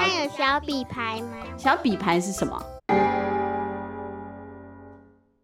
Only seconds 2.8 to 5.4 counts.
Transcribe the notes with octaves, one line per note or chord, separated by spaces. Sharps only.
F#1 G3 G#4 G5 C7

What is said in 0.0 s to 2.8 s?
还有小笔牌吗？小笔牌是什么？